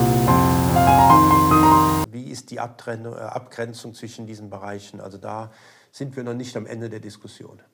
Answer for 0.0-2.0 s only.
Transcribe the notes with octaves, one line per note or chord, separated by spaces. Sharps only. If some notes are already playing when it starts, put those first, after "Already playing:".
Already playing: C2 A#2
F2 C6
F2
F5
G#5
A#5
D#3 C6
C6
D#3 D#6
A#5
C6